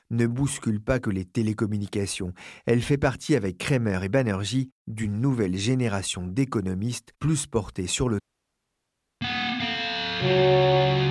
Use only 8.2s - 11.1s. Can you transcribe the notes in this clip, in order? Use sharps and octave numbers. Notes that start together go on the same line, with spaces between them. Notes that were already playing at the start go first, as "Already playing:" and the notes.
A#3 F#5
A4 F5
C#3 F#3 F4